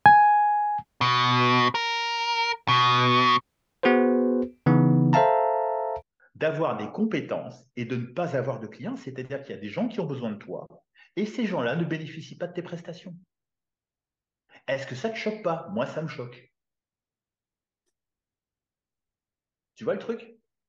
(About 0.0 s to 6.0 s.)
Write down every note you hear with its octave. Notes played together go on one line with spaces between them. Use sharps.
G#5
B2
A#4
B2
B3 F#4 G#4 B4 C5
C#3 E3 B3 D#4
A4 C5 E5 F5 A5 A#5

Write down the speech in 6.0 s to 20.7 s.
d'avoir des compétences et de ne pas avoir de clients? C'est-à-dire qu'il y a des gens qui ont besoin de toi et ces gens-là ne bénéficient pas de tes prestations. Est-ce que ça te choque pas? Moi, ça me choque. Tu vois le truc?